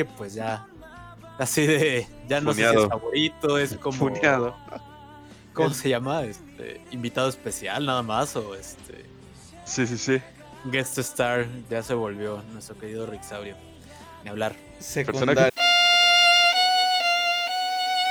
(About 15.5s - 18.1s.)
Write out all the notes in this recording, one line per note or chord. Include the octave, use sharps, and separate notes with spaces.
F5
F#5
F5
F#5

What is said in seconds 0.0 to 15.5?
pues ya. Así de. Ya no sé si es favorito, es como. Funeado. ¿Cómo se llama? Este, invitado especial nada más o este. Sí, sí, sí. Guest star ya se volvió nuestro querido Rixaurio. Ni hablar. Secundario. Personaje